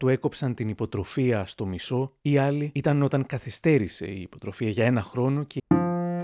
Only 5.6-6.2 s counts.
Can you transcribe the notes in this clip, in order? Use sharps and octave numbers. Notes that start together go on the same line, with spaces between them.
F3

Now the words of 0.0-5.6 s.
του έκοψαν την υποτροφία στο μισό, η άλλη ήταν όταν καθυστέρησε η υποτροφία για ένα χρόνο και